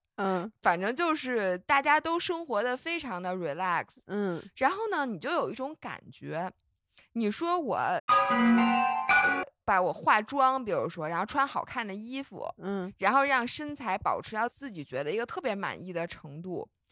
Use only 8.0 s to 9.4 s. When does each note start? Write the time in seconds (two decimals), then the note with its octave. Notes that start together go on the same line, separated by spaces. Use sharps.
8.09 C#5 G5 B5 D#6
8.30 F#3 A#3 B4 B5 F#6
8.58 F#5 G5 A5 A#5 C6
9.09 G5 G#5 D6 F#6
9.23 C#4 F#4 A#4 C#5